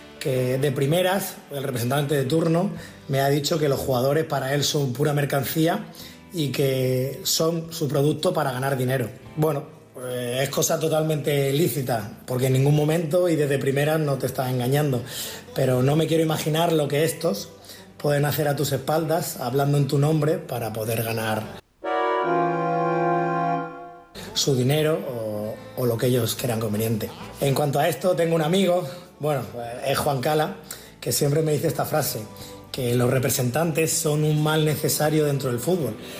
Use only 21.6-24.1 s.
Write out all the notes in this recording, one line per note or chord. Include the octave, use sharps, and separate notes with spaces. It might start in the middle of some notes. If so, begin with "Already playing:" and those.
E4 F#4 A#4 C#5 D5
E3 C#4 F4 G5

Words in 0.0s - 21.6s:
que de primeras el representante de turno me ha dicho que los jugadores para él son pura mercancía y que son su producto para ganar dinero. Bueno, eh, es cosa totalmente lícita, porque en ningún momento y desde primeras no te estás engañando, pero no me quiero imaginar lo que estos pueden hacer a tus espaldas hablando en tu nombre para poder ganar